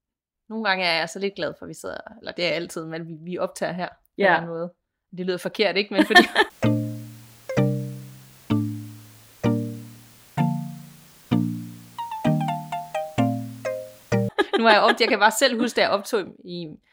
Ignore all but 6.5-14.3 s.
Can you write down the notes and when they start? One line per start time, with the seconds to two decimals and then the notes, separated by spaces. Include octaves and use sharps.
6.63 A#2 A3 D4 C5 D#5
7.49 C5
7.57 C3 G3 D4 A#4 D5
8.50 A2 A3 D4
9.44 A#2 G3 A#3 D4 A#4 D5
10.37 D3 F3 A#3 F5 A5
11.31 A#2 F3 A#3 D4
11.98 A#5
12.11 A5
12.24 D#3 G3 A#3 D4 D#5 G5
12.41 G5
12.48 F5 A5
12.72 F5 A5
12.94 D#5 G5
13.18 A#2 A3 C4 D5 F5
13.65 C5 D#5
14.12 A#2 G3 A#4 D5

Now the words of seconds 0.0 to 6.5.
Nogle gange er jeg så lidt glad for, at vi sidder, eller det er jeg altid, men vi, vi optager her på Ja. en måde. Det lyder forkert, ikke? Men fordi,